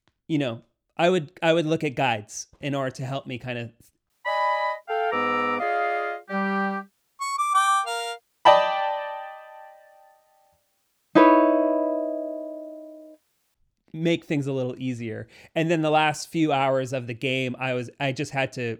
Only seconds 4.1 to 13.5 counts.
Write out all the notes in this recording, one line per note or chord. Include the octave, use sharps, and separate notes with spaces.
D5 D#5 G#5 B5
A4 F5 G5
G#2 B3 B4 A#5 D6 E6
F4 G#4 D5 D#5 F5
G3 G4
C#6
D6
G5 D6
A#4 F5
D5 D#5 G5 A5 B5
D#4 E4 B4 C#5